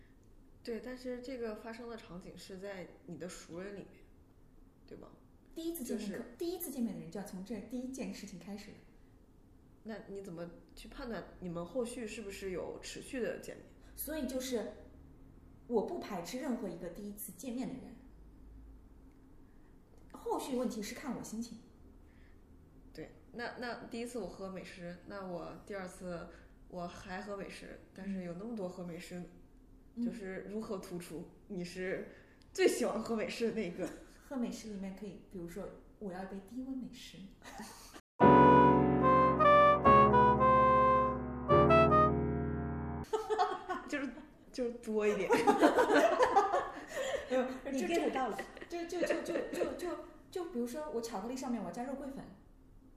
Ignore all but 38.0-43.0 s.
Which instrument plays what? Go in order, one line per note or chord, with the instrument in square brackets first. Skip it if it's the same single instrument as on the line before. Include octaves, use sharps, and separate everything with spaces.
[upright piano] D2 C#3 F#3 B3 D4 [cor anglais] B4
[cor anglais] C5
D#5
D5
[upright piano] C#2 B2 G#3 B3 [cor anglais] C#5
[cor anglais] B4
C5
[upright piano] D#2 C#3 F3 [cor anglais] D5
[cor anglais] E5
D#5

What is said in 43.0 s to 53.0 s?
就是就是多一点。没有，你就 get 到了，就就就就就就就比如说我巧克力上面我要加肉桂粉，